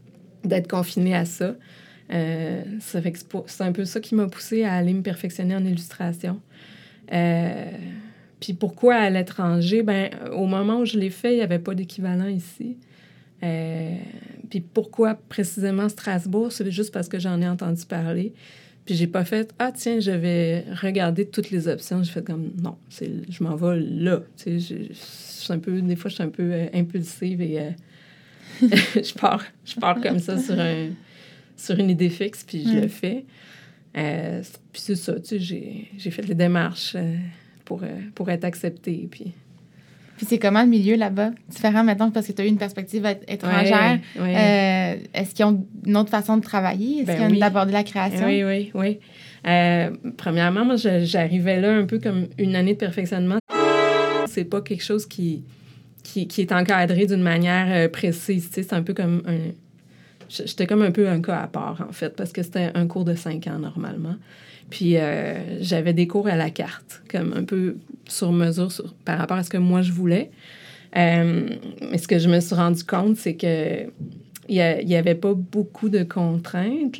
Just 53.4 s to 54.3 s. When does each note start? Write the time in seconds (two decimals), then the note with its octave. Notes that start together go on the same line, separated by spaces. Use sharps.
53.51 D3 E4 G#4 E5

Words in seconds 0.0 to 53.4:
d'être confinée à ça. Euh, ça fait que c'est un peu ça qui m'a poussée à aller me perfectionner en illustration. Euh, puis pourquoi à l'étranger? Ben, au moment où je l'ai fait, il n'y avait pas d'équivalent ici. Euh, puis pourquoi précisément Strasbourg? C'est juste parce que j'en ai entendu parler. Puis j'ai pas fait ah tiens je vais regarder toutes les options. J'ai fait comme non je m'en vais là. Tu sais je, un peu des fois je suis un peu impulsive et je pars je pars comme ça sur un sur une idée fixe puis je le fais. Euh, puis c'est ça tu sais j'ai fait les démarches pour pour être acceptée puis puis c'est comment le milieu là-bas? Différent maintenant parce que tu as eu une perspective étrangère. Euh, est-ce qu'ils ont une autre façon de travailler? Est-ce ben qu'ils ont d'aborder la création? Oui, oui, oui. Euh, premièrement, moi, j'arrivais là un peu comme une année de perfectionnement.